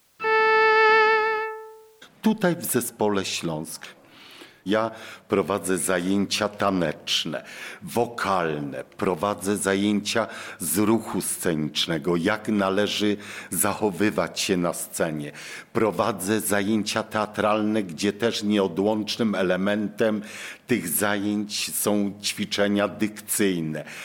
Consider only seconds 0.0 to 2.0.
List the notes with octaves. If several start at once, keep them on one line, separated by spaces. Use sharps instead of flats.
A4